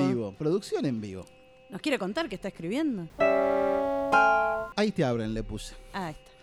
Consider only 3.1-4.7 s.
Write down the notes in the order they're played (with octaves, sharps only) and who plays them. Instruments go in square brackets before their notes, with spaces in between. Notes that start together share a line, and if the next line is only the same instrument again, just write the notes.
[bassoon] G3 [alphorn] C#4 [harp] E5 E7
[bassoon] A3 [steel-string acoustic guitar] G5 G#5 [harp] C6 F6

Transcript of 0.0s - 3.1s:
vivo. Producción en vivo. ¿Nos quiere contar qué está escribiendo?